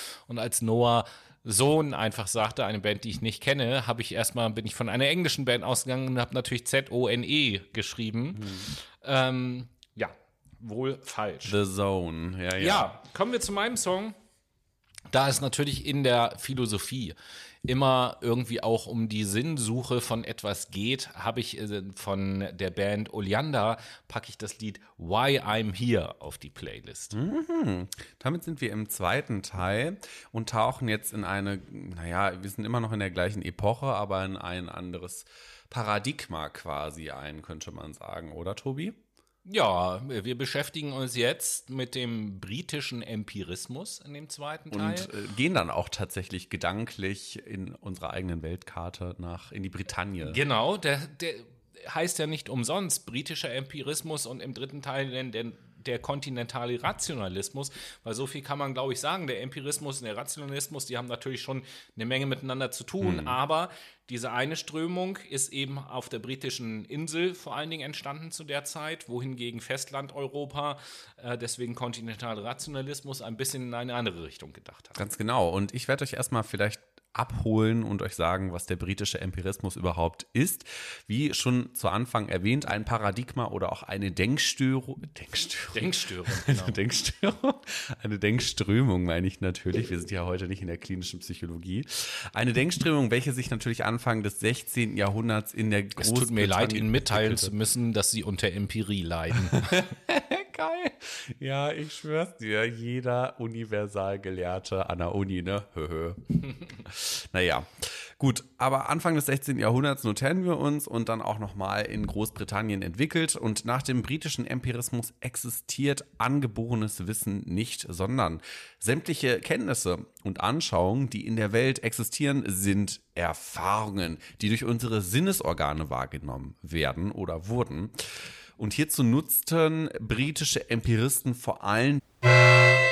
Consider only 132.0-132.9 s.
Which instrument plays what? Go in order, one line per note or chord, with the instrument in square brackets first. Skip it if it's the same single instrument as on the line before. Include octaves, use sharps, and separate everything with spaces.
[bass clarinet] B2 [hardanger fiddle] C5 E5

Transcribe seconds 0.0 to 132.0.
Und als Noah Sohn einfach sagte, eine Band, die ich nicht kenne, habe ich erstmal, bin ich von einer englischen Band ausgegangen und habe natürlich Z-O-N-E geschrieben. Ähm, ja, wohl falsch. The Zone. Ja, ja. Ja, kommen wir zu meinem Song. Da es natürlich in der Philosophie immer irgendwie auch um die Sinnsuche von etwas geht, habe ich äh, von der Band Oleander packe ich das Lied Why I'm Here auf die Playlist. Damit sind wir im zweiten Teil und tauchen jetzt in eine, naja, wir sind immer noch in der gleichen Epoche, aber in ein anderes Paradigma quasi ein, könnte man sagen, oder Tobi? Ja, wir beschäftigen uns jetzt mit dem britischen Empirismus in dem zweiten Teil. Und äh, gehen dann auch tatsächlich gedanklich in unserer eigenen Weltkarte nach, in die Bretagne. Genau, der, der heißt ja nicht umsonst britischer Empirismus und im dritten Teil denn der, der kontinentale Rationalismus, weil so viel kann man, glaube ich, sagen. Der Empirismus und der Rationalismus, die haben natürlich schon eine Menge miteinander zu tun, aber diese eine Strömung ist eben auf der britischen Insel vor allen Dingen entstanden zu der Zeit, wohingegen Festlandeuropa, äh, deswegen kontinentale Rationalismus, ein bisschen in eine andere Richtung gedacht hat. Ganz genau. Und ich werde euch erstmal vielleicht abholen und euch sagen, was der britische Empirismus überhaupt ist. Wie schon zu Anfang erwähnt, ein Paradigma oder auch eine Denkstörung. Denkstörung. Denkstörung, genau. Eine Denkstörung. Eine Denkströmung meine ich natürlich. Wir sind ja heute nicht in der klinischen Psychologie. Eine Denkströmung, welche sich natürlich Anfang des 16. Jahrhunderts in der Es tut mir leid, Ihnen mitteilen zu müssen, dass Sie unter Empirie leiden. Geil. Ja, ich schwör's dir, jeder Universalgelehrte an der Uni, ne? Naja, gut. Aber Anfang des 16. Jahrhunderts notieren wir uns und dann auch nochmal in Großbritannien entwickelt. Und nach dem britischen Empirismus existiert angeborenes Wissen nicht, sondern sämtliche Kenntnisse und Anschauungen, die in der Welt existieren, sind Erfahrungen, die durch unsere Sinnesorgane wahrgenommen werden oder wurden. Und hierzu nutzten britische Empiristen vor allen